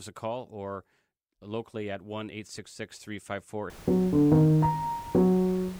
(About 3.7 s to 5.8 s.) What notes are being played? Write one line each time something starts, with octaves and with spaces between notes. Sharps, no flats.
F#3
D3
D#3
A#5
F#3